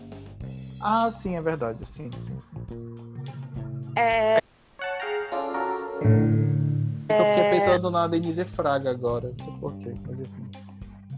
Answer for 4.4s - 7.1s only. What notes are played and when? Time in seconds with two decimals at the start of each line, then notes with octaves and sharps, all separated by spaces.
4.79 C#5 F#5 A5
5.00 G#4 F5 G5 A#5
5.32 C#4 F4 A4 D5
5.54 C#4 F#4 A4 A#4
6.01 A2 D3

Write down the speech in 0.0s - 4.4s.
Ah, sim, é verdade. Sim, sim, sim. É...